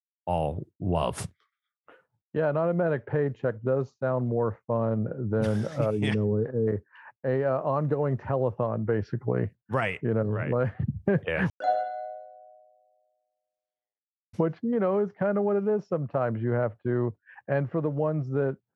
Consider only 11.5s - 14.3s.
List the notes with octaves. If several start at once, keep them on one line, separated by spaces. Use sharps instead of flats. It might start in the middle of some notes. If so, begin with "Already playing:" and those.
C5 D#5 F#5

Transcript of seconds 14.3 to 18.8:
which you know is kind of what it is sometimes. You have to and for the ones that